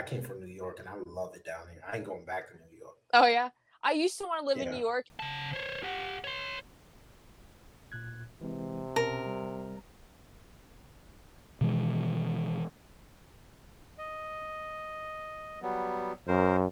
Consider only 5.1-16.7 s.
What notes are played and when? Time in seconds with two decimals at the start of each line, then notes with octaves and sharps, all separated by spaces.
5.20 C#3 A5
5.54 C5 C#5
5.83 G4 F#5
6.24 C#5 C6
7.92 A#2 F#6 G#6
8.41 C3 E3 G#3 C4
8.96 B2 C#4 A#4
9.26 G3
11.61 B2 D#3 E3 G#3
13.98 D#5
15.62 F#3 G3 B3
16.28 F#2 A#4 C5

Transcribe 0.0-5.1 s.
came from New York and I love it down here. I ain't going back to New York. Oh yeah. I used to want to live in New York